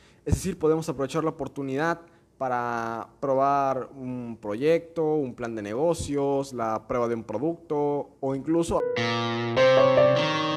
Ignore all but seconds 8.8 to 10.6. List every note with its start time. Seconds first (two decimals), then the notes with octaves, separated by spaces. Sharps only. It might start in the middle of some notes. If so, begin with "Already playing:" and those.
Already playing: A#4 B4
8.97 A#2
9.57 C3 C5
9.77 C#5
9.97 D5
10.16 D#3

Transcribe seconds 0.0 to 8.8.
Es decir, podemos aprovechar la oportunidad para probar un proyecto, un plan de negocios, la prueba de un producto o incluso